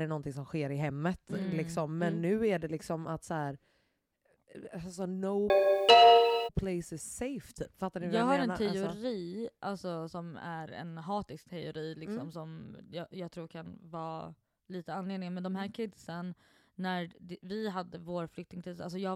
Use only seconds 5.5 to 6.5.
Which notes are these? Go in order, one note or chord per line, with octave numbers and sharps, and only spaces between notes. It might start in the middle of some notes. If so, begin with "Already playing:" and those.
Already playing: G4 D5 G5
A#4 F5 A#5